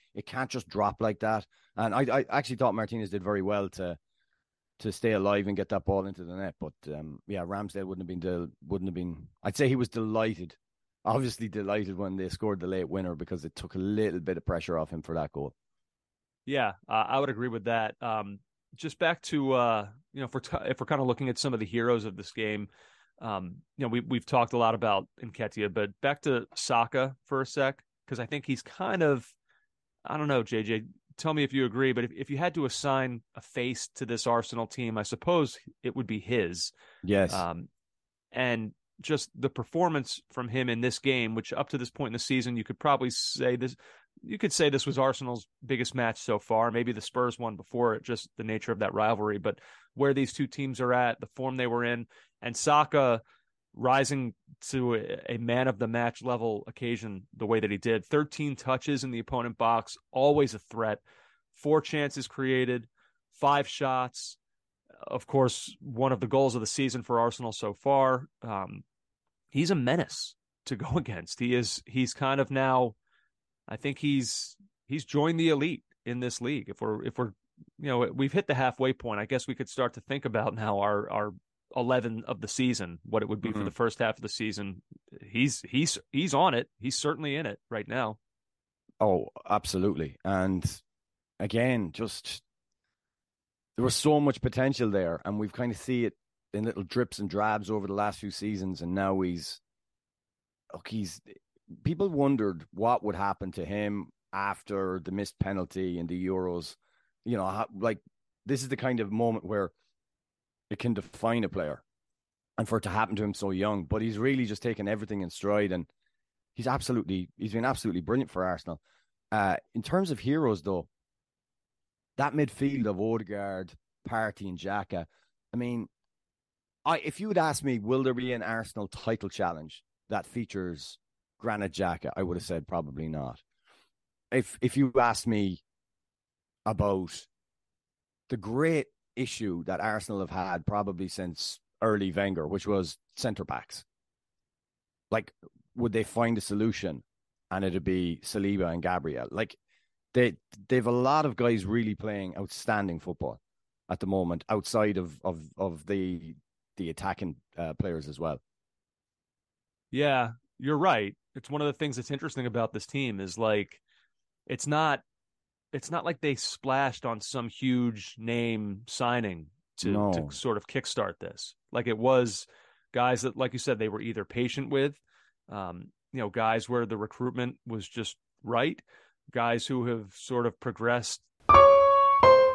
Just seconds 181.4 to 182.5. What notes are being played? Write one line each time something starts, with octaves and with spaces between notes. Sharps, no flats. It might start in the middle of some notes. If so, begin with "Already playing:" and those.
D6
C#5 C#6
C5 C6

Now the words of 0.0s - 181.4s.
It can't just drop like that. And I, I actually thought Martinez did very well to to stay alive and get that ball into the net. But um, yeah, Ramsdale wouldn't have been del- wouldn't have been. I'd say he was delighted, obviously delighted when they scored the late winner because it took a little bit of pressure off him for that goal. Yeah, uh, I would agree with that. Um, just back to uh, you know, if we're t- if we're kind of looking at some of the heroes of this game, um, you know, we we've talked a lot about Nketiah, but back to Saka for a sec because I think he's kind of, I don't know, JJ. Tell me if you agree, but if, if you had to assign a face to this Arsenal team, I suppose it would be his. Yes. Um, and just the performance from him in this game, which up to this point in the season, you could probably say this, you could say this was Arsenal's biggest match so far. Maybe the Spurs one before it, just the nature of that rivalry. But where these two teams are at, the form they were in, and Saka rising to a, man of the match level occasion the way that he did 13 touches in the opponent box always a threat four chances created five shots of course one of the goals of the season for arsenal so far um, he's a menace to go against he is he's kind of now i think he's he's joined the elite in this league if we're if we're you know we've hit the halfway point i guess we could start to think about now our our 11 of the season, what it would be mm-hmm. for the first half of the season. He's he's he's on it. He's certainly in it right now. Oh, absolutely. And again, just there was so much potential there and we've kind of see it in little drips and drabs over the last few seasons and now he's look, he's people wondered what would happen to him after the missed penalty in the Euros. You know, like this is the kind of moment where it can define a player. And for it to happen to him so young, but he's really just taken everything in stride and he's absolutely he's been absolutely brilliant for Arsenal. Uh, in terms of heroes though, that midfield of Odegaard, Partey and Xhaka, I mean, I if you would ask me, will there be an Arsenal title challenge that features Granit Xhaka, I would have said probably not. If if you asked me about the great issue that Arsenal have had probably since early Wenger, which was centre backs. Like, would they find a solution and it'd be Saliba and Gabriel? Like, they they've a lot of guys really playing outstanding football at the moment, outside of of of the the attacking uh, players as well. Yeah, you're right. It's one of the things that's interesting about this team is like it's not it's not like they splashed on some huge name signing to, no. to sort of kickstart this. Like it was guys that, like you said, they were either patient with, um, you know, guys where the recruitment was just right, guys who have sort of progressed